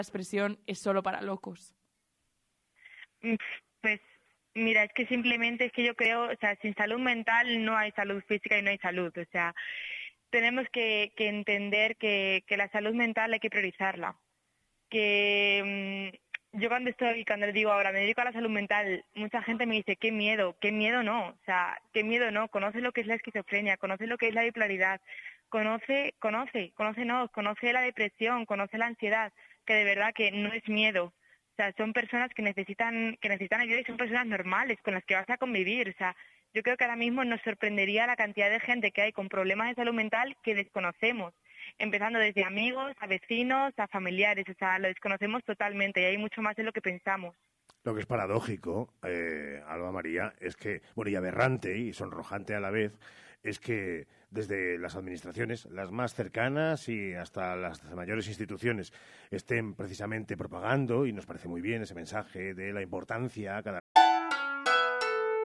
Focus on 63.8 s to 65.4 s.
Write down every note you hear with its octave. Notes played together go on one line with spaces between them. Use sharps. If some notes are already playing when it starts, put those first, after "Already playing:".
E4 F#5 A5
C#4
B3 E5 G#5
A4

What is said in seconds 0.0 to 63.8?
la expresión, es solo para locos. Mm, pues mira, es que simplemente es que yo creo, o sea, sin salud mental no hay salud física y no hay salud, o sea, tenemos que, entender que, la salud mental hay que priorizarla. Que mm, yo cuando estoy, cuando digo ahora, me dedico a la salud mental, mucha gente me dice, qué miedo, qué miedo no, o sea, qué miedo no, conoce lo que es la esquizofrenia, conoce lo que es la bipolaridad, conoce, conoce, conoce no, conoce la depresión, conoce la ansiedad, que de verdad que no es miedo, sea, son personas que necesitan, que necesitan ayuda y son personas normales con las que vas a convivir. O sea, yo creo que ahora mismo nos sorprendería la cantidad de gente que hay con problemas de salud mental que desconocemos, empezando desde amigos, a vecinos, a familiares, o sea, lo desconocemos totalmente y hay mucho más de lo que pensamos. Lo que es paradójico, eh, Alba María, es que, bueno, y aberrante y sonrojante a la vez, es que desde las administraciones, las más cercanas y hasta las mayores instituciones, estén precisamente propagando, y nos parece muy bien ese mensaje de la importancia cada